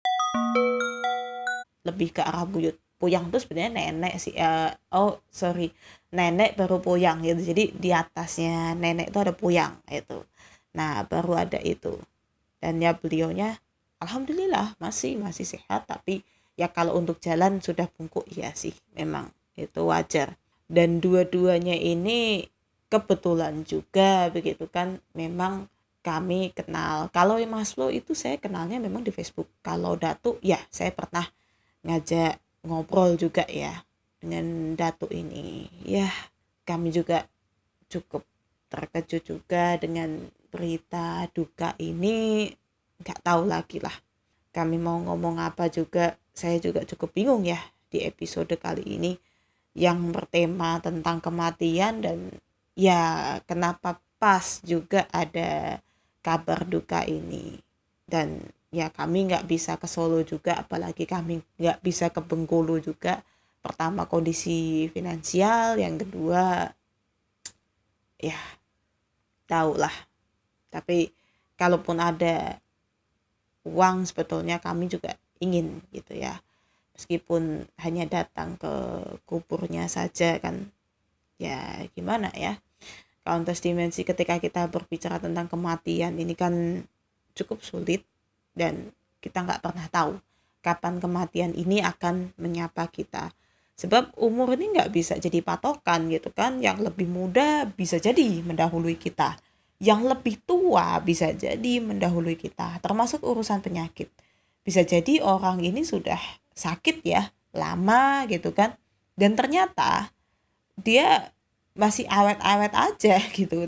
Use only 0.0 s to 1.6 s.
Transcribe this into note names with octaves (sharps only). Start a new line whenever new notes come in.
F#5
D#6
A#3
B4
F6
F#5
F#6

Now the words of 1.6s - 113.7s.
lebih ke arah buyut Puyang tuh sebenarnya nenek sih uh, oh sorry nenek baru puyang gitu. Jadi di atasnya nenek itu ada puyang itu nah baru ada itu. Dan ya beliaunya alhamdulillah masih masih sehat. Tapi ya kalau untuk jalan sudah bungkuk. Ya sih memang itu wajar. Dan dua-duanya ini kebetulan juga begitu kan. Memang kami kenal. Kalau Mas Lo itu saya kenalnya memang di Facebook. Kalau Datu ya saya pernah ngajak ngobrol juga ya dengan Datuk ini. Ya, kami juga cukup terkejut juga dengan berita duka ini. Nggak tahu lagi lah. Kami mau ngomong apa juga, saya juga cukup bingung ya di episode kali ini yang bertema tentang kematian dan ya kenapa pas juga ada kabar duka ini dan ya kami nggak bisa ke Solo juga apalagi kami nggak bisa ke Bengkulu juga. Pertama kondisi finansial yang kedua ya tahu lah tapi kalaupun ada uang sebetulnya kami juga ingin gitu ya. Meskipun hanya datang ke kuburnya saja kan ya gimana ya. Countess dimensi ketika kita berbicara tentang kematian ini kan cukup sulit dan kita nggak pernah tahu kapan kematian ini akan menyapa kita. Sebab umur ini nggak bisa jadi patokan gitu kan. Yang lebih muda bisa jadi mendahului kita. Yang lebih tua bisa jadi mendahului kita. Termasuk urusan penyakit. Bisa jadi orang ini sudah sakit ya lama gitu kan. Dan ternyata dia masih awet-awet aja gitu.